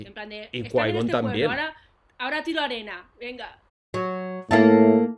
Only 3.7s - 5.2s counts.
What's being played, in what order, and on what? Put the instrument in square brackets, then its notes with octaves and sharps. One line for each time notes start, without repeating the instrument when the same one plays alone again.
[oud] F#3
[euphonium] A2 [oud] A#3 E4 A4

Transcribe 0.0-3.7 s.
en plan de, Y "Están en Qui-Gon este pueblo, también. ahora, ahora tiro arena, venga.